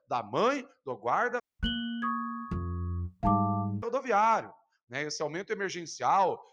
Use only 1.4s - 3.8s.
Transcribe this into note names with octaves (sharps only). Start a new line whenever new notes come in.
A#3 F#6 F#7 G7
C#6 D#6 G#6
F2
G#2 G3 F5 A5 D6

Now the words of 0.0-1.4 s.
da mãe do guarda